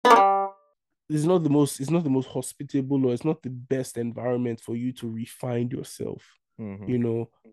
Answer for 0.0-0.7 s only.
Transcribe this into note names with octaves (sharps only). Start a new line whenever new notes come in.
B3
A#3
G3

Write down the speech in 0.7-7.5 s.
it's not the most it's not the most hospitable or it's not the best environment for you to refine yourself. Mm-hmm. You know,